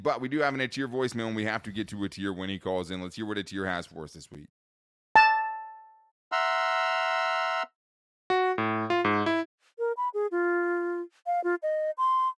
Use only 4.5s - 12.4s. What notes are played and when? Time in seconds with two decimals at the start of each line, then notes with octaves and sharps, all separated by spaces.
5.16 A5
6.32 E5 F#5 A#5 C6 E6 F6
8.30 F#4
8.58 A2
8.90 F4
9.05 G#2
9.26 E4
9.79 A#4
9.97 B5
10.14 G#4
10.31 F4
11.26 F5
11.44 F4
11.63 D#5
11.98 C6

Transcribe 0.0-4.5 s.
But we do have an a tier voicemail, and we have to get to a tier when he calls in. Let's hear what a tier has for us this week.